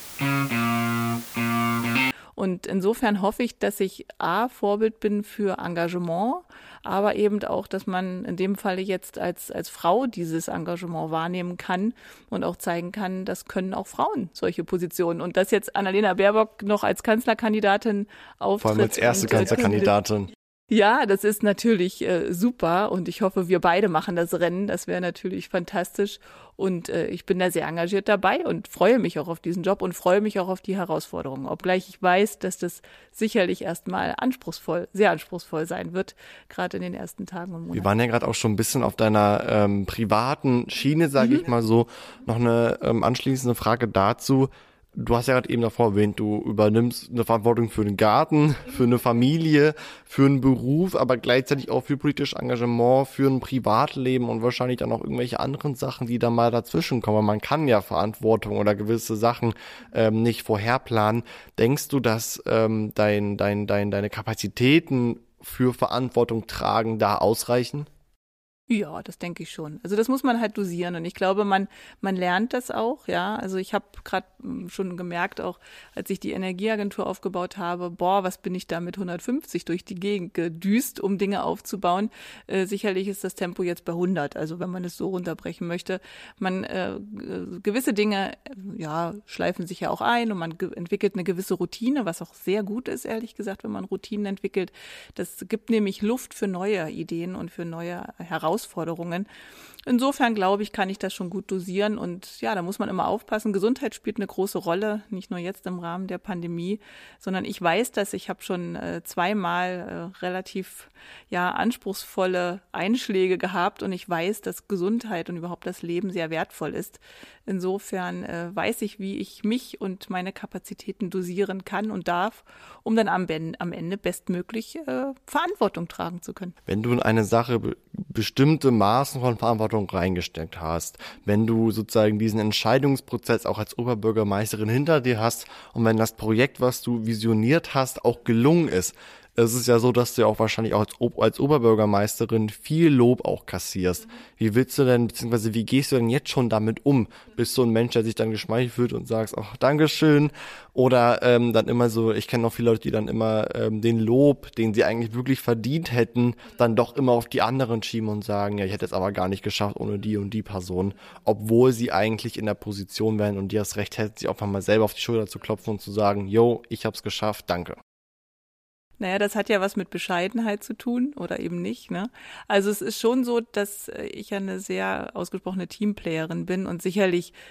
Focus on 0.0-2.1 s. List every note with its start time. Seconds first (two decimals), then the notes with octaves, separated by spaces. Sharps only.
0.21 C#3
0.51 A#2
1.37 A#2
1.84 A#2
1.95 C3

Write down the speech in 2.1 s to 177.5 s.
Und insofern hoffe ich, dass ich A, Vorbild bin für Engagement, aber eben auch, dass man in dem Falle jetzt als, als Frau dieses Engagement wahrnehmen kann und auch zeigen kann, das können auch Frauen solche Positionen. Und dass jetzt Annalena Baerbock noch als Kanzlerkandidatin auftritt. Vor allem als erste äh, Kanzlerkandidatin. Ja, das ist natürlich äh, super und ich hoffe, wir beide machen das Rennen. Das wäre natürlich fantastisch und äh, ich bin da sehr engagiert dabei und freue mich auch auf diesen Job und freue mich auch auf die Herausforderungen. Obgleich ich weiß, dass das sicherlich erstmal anspruchsvoll, sehr anspruchsvoll sein wird, gerade in den ersten Tagen und Monaten. Wir waren ja gerade auch schon ein bisschen auf deiner ähm, privaten Schiene, sage ich mal so. Noch eine ähm, anschließende Frage dazu. Du hast ja gerade eben davor erwähnt, du übernimmst eine Verantwortung für den Garten, für eine Familie, für einen Beruf, aber gleichzeitig auch für politisches Engagement, für ein Privatleben und wahrscheinlich dann auch irgendwelche anderen Sachen, die da mal dazwischen kommen. Man kann ja Verantwortung oder gewisse Sachen ähm, nicht vorherplanen. Denkst du, dass ähm, dein, dein, dein, deine Kapazitäten für Verantwortung tragen da ausreichen? Ja, das denke ich schon. Also das muss man halt dosieren und ich glaube, man man lernt das auch, ja. Also ich habe gerade schon gemerkt, auch als ich die Energieagentur aufgebaut habe, boah, was bin ich da mit 150 durch die Gegend gedüst, um Dinge aufzubauen. Äh, sicherlich ist das Tempo jetzt bei 100, also wenn man es so runterbrechen möchte. Man äh, gewisse Dinge, ja, schleifen sich ja auch ein und man entwickelt eine gewisse Routine, was auch sehr gut ist, ehrlich gesagt, wenn man Routinen entwickelt. Das gibt nämlich Luft für neue Ideen und für neue Herausforderungen Herausforderungen. Insofern glaube ich, kann ich das schon gut dosieren und ja, da muss man immer aufpassen. Gesundheit spielt eine große Rolle, nicht nur jetzt im Rahmen der Pandemie, sondern ich weiß dass Ich habe schon äh, zweimal äh, relativ ja anspruchsvolle Einschläge gehabt und ich weiß, dass Gesundheit und überhaupt das Leben sehr wertvoll ist. Insofern äh, weiß ich, wie ich mich und meine Kapazitäten dosieren kann und darf, um dann am, am Ende bestmöglich äh, Verantwortung tragen zu können. Wenn du in eine Sache be bestimmte Maßen von Verantwortung reingesteckt hast, wenn du sozusagen diesen Entscheidungsprozess auch als Oberbürgermeisterin hinter dir hast und wenn das Projekt, was du visioniert hast, auch gelungen ist, es ist ja so, dass du ja auch wahrscheinlich auch als, als Oberbürgermeisterin viel Lob auch kassierst. Wie willst du denn, beziehungsweise wie gehst du denn jetzt schon damit um? Bist du ein Mensch, der sich dann geschmeichelt fühlt und sagst, ach, Dankeschön? Oder ähm, dann immer so, ich kenne noch viele Leute, die dann immer ähm, den Lob, den sie eigentlich wirklich verdient hätten, dann doch immer auf die anderen schieben und sagen, ja, ich hätte es aber gar nicht geschafft ohne die und die Person, obwohl sie eigentlich in der Position wären und die das Recht hätten, sich einfach mal selber auf die Schulter zu klopfen und zu sagen, yo, ich hab's geschafft, danke. Naja, das hat ja was mit Bescheidenheit zu tun oder eben nicht. Ne? Also es ist schon so, dass ich ja eine sehr ausgesprochene Teamplayerin bin und sicherlich